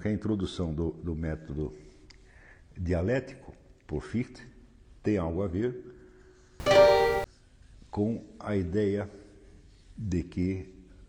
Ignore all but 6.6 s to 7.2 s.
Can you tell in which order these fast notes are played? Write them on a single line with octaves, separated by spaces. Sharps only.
D5 G4 A#4